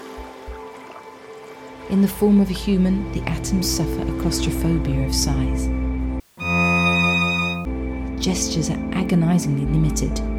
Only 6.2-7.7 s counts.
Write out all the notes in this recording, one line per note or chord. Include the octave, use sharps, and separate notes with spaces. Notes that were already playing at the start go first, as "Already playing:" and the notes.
F2 D#6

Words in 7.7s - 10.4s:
Gestures are agonizingly limited,